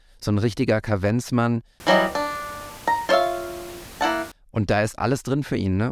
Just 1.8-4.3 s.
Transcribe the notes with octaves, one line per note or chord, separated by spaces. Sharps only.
E3 F#3 G3 D#5
D4
A#5
F4 C5 C#5 E5 F5
A#3 E4 F#5 A5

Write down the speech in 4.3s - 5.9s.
Und da ist alles drin für ihn, ne?